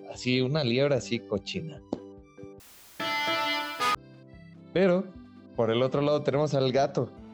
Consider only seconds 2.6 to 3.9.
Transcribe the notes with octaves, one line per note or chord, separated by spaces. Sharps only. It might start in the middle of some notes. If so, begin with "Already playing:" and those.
D4 E4
E4
B3 G#4 B4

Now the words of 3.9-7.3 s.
Pero, por el otro lado tenemos al gato,